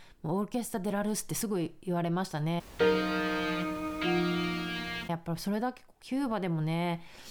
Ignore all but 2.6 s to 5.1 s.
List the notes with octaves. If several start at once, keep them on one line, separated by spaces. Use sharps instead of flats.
F3 F#3 D#4 A#4
F3 A#3 F4 F#5